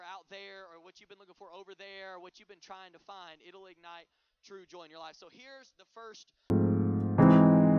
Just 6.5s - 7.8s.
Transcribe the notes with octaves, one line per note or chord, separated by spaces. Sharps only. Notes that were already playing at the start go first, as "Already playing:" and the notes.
Already playing: G#2 F3 A3 C4 F4
E3 G#3 C4 D#4